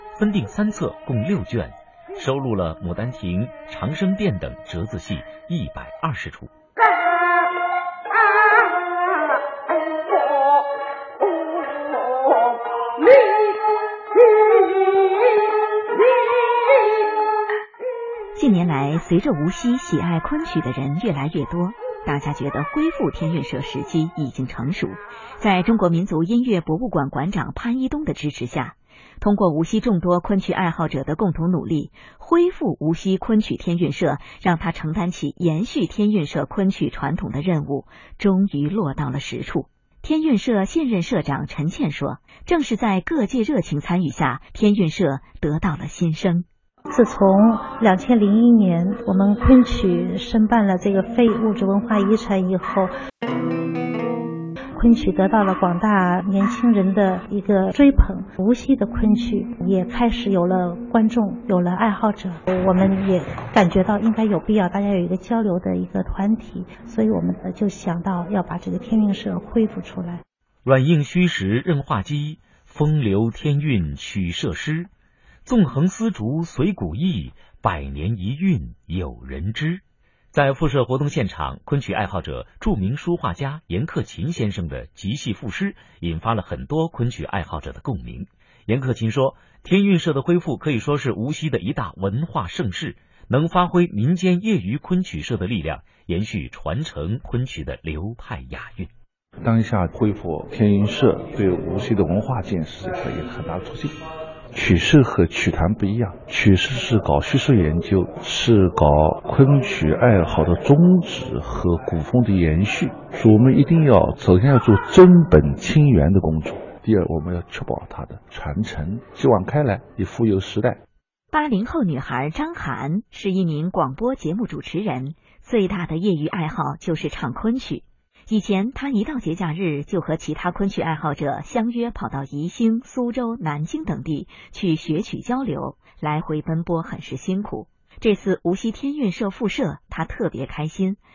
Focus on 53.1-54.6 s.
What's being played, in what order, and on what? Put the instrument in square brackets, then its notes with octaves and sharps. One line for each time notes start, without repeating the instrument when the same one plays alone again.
[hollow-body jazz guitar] A#3
C3 E3 B3
C4
B3
A3
A#3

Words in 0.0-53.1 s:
分定三册，共六卷，收录了《牡丹亭》《长生殿》等折子戏一百二十出。近来，随着无锡喜爱昆曲的人越来越多，大家觉得恢复天韵社时机已经成熟。在中国民族音乐博物馆馆长潘一东的支持下，通过无锡众多昆曲爱好者的共同努力，恢复无锡昆曲天韵社，让他承担起延续天韵社昆曲传统的任务，终于落到了实处。天韵社现任社长陈倩说：“正是在各界热情参与下，天韵社得到了新生。”自从两千零一年我们昆曲申办了这个非物质文化遗产以后，